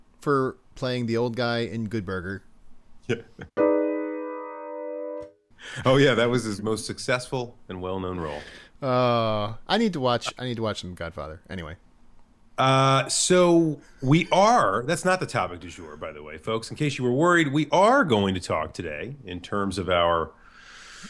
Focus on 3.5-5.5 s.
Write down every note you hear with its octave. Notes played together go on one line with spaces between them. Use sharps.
D#4 G#4 B4 D5